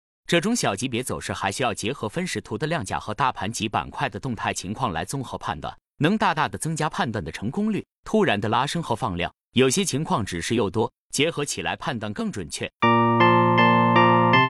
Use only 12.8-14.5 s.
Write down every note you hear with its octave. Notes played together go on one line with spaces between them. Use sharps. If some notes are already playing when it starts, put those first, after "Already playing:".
A#2 A#5 D6
F3 A5 C6
A#2 A5 C6
F3 A#5 D6
C3 A5 C6